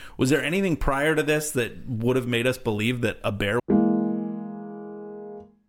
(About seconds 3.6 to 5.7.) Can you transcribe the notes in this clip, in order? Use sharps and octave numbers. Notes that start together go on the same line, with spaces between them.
E3 G#3 A#3